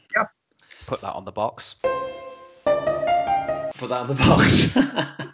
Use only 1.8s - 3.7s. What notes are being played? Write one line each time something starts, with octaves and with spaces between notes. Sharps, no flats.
C5
D5
D#5
F5
G5
D#5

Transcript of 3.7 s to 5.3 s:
Put that on the box.